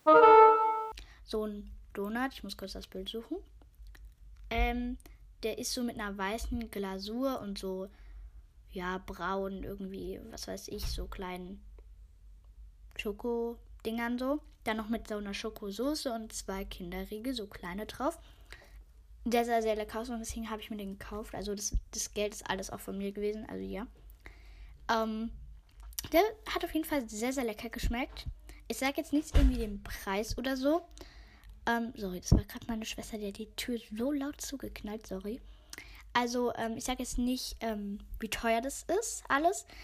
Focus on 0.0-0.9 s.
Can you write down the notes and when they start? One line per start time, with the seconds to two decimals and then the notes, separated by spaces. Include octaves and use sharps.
0.07 D#4
0.15 A#4
0.22 A4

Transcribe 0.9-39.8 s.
So ein Donut, ich muss kurz das Bild suchen. Ähm, der ist so mit einer weißen Glasur und so, ja, braun irgendwie, was weiß ich, so kleinen Schoko Dingern so. Dann noch mit so einer Schokosoße und zwei Kinderriegel, so kleine drauf. Der sah sehr lecker aus und deswegen habe ich mir den gekauft. Also das, das Geld ist alles auch von mir gewesen, also ja. Ähm, der hat auf jeden Fall sehr, sehr lecker geschmeckt. Ich sage jetzt nichts irgendwie den Preis oder so. Ähm, sorry, das war gerade meine Schwester, die hat die Tür so laut zugeknallt, sorry. Also, ähm, ich sage jetzt nicht, ähm, wie teuer das ist, alles,